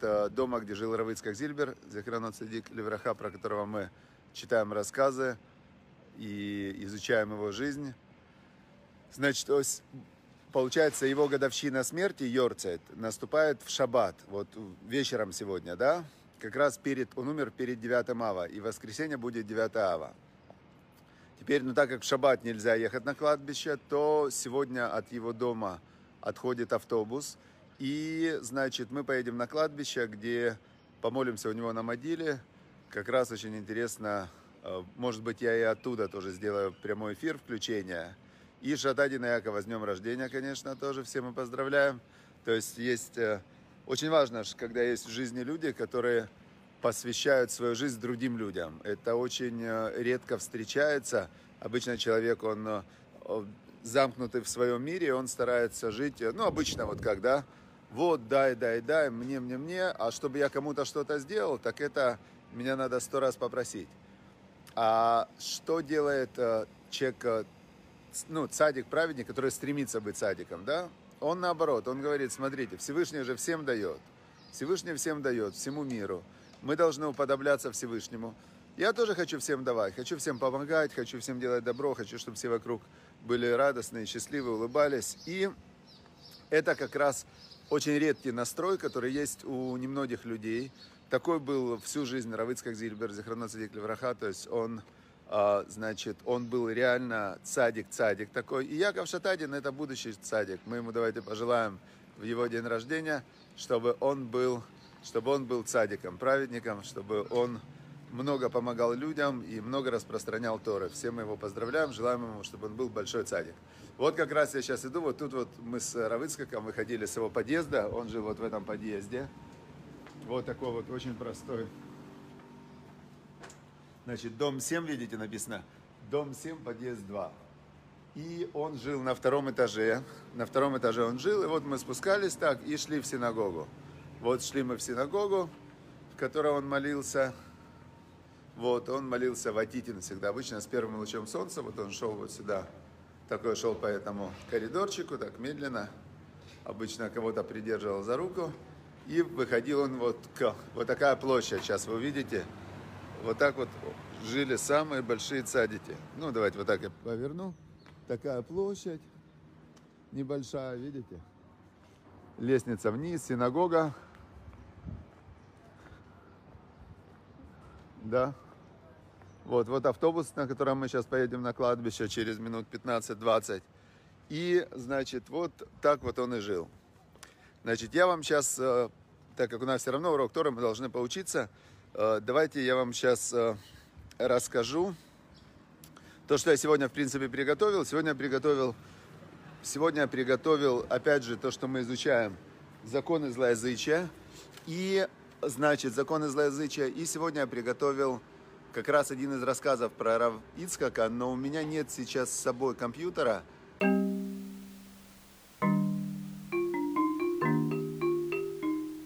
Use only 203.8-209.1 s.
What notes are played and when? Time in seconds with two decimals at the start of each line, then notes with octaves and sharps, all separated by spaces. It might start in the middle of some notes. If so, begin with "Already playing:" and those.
203.81 G3 C4 G4
205.62 D#3 G3 D4
206.52 F4
206.74 D4
206.96 D#4
207.20 F4
207.41 D#3 A#3 D4 G4
207.71 G4
208.01 F4
208.32 G4
208.63 D#4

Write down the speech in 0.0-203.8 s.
э, дома, где жил Равицкак Зильбер, Захранот Садик Левраха, про которого мы читаем рассказы и изучаем его жизнь. Значит, ось, получается, его годовщина смерти, Йорцет, наступает в шаббат, вот вечером сегодня, да? Как раз перед, он умер перед 9 ава, и воскресенье будет 9 ава. Теперь, ну так как в шаббат нельзя ехать на кладбище, то сегодня от его дома отходит автобус– и, значит, мы поедем на кладбище, где помолимся у него на могиле. Как раз очень интересно, э, может быть, я и оттуда тоже сделаю прямой эфир, включение. И Шатадина Якова с днем рождения, конечно, тоже все мы поздравляем. То есть есть, э, очень важно, когда есть в жизни люди, которые посвящают свою жизнь другим людям. Это очень э, редко встречается. Обычно человек, он замкнутый в своем мире, он старается жить, ну, обычно вот как, да, вот, дай, дай, дай, мне, мне, мне, а чтобы я кому-то что-то сделал, так это меня надо сто раз попросить. А что делает э, человек, э, ну, цадик, праведник, который стремится быть цадиком, да? Он наоборот, он говорит, смотрите, Всевышний же всем дает. Всевышний всем дает, всему миру. Мы должны уподобляться Всевышнему. Я тоже хочу всем давать, хочу всем помогать, хочу всем делать добро, хочу, чтобы все вокруг были радостные, счастливые, улыбались. И это как раз очень редкий настрой, который есть у немногих людей. Такой был всю жизнь Равицкак Зильбер, Зихрана Цадик Левраха, то есть он, а, значит, он был реально цадик-цадик такой. И Яков Шатадин это будущий цадик. Мы ему давайте пожелаем в его день рождения, чтобы он был, чтобы он был цадиком, праведником, чтобы он много помогал людям и много распространял Торы. Все мы его поздравляем, желаем ему, чтобы он был большой цадик. Вот как раз я сейчас иду, вот тут вот мы с Равыцкаком выходили с его подъезда, он жил вот в этом подъезде. Вот такой вот очень простой. Значит, дом 7, видите, написано, дом 7, подъезд 2. И он жил на втором этаже, на втором этаже он жил, и вот мы спускались так и шли в синагогу. Вот шли мы в синагогу, в которой он молился, вот, он молился в Атитин всегда, обычно с первым лучом солнца, вот он шел вот сюда, такой шел по этому коридорчику, так медленно, обычно кого-то придерживал за руку, и выходил он вот к, вот такая площадь, сейчас вы видите, вот так вот жили самые большие цадики. Ну, давайте вот так я поверну, такая площадь, небольшая, видите, лестница вниз, синагога, да, вот, вот автобус, на котором мы сейчас поедем на кладбище через минут 15-20. И, значит, вот так вот он и жил. Значит, я вам сейчас, э, так как у нас все равно урок Тора, мы должны поучиться, э, давайте я вам сейчас э, расскажу то, что я сегодня, в принципе, приготовил. Сегодня я приготовил, сегодня я приготовил, опять же, то, что мы изучаем, законы злоязычия. И, значит, законы злоязычия. И сегодня я приготовил как раз один из рассказов про Рав Ицкака, но у меня нет сейчас с собой компьютера,